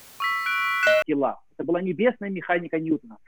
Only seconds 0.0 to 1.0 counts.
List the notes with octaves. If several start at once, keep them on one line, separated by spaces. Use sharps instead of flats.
C#6 E6 B6
F#6 D7
D#5 E6 F#6 C7 E7